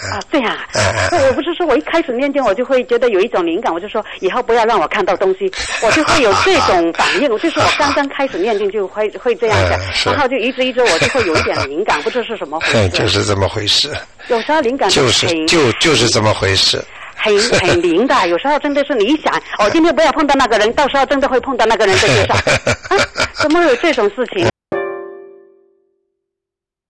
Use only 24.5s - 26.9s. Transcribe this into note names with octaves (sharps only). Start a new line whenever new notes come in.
F4 G4 C#5 D5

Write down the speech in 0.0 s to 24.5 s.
啊，这样。哎哎。我不是说我一开始念经我就会觉得有一种灵感，我就说以后不要让我看到东西，我就会有这种反应。就是我刚刚开始念经就会 会这样想，然后就一直一直我就会有一点灵感，不知是什么回事。就是这么回事。有时候灵感就是就就是这么回事。很 很灵的，有时候真的是你想，哦今天不要碰到那个人，到时候真的会碰到那个人在街上，怎么有这种事情呢？